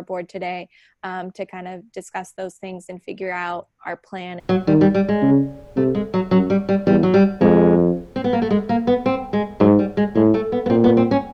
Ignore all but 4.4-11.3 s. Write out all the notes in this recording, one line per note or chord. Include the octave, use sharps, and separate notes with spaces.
F#3
D#3 G3
G3
G3
G#3
C#3
C3 A3
G#3
F#3
F#2 F#3
G3
G3
E2 G3
F#3
G3
F2 G#3
C4
B3
A#3
A3
G#3
A#3
B3
C4
G#3
G#2 F#3
G3
G#3
A2 G#3
A3
B3
B3
A#2 C4
B3
C4
C#4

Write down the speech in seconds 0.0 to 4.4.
board today um, to kind of discuss those things and figure out our plan